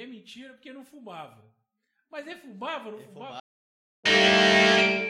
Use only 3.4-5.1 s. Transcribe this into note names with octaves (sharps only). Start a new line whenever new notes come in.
A2 G3 A3 A#3 D#4